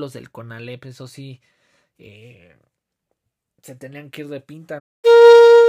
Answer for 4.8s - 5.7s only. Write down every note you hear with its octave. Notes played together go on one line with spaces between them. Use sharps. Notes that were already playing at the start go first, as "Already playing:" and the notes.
A#4